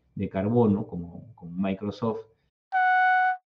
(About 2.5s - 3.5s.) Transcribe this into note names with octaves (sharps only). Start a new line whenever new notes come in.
F#5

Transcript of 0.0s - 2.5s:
carbono, como, Microsoft,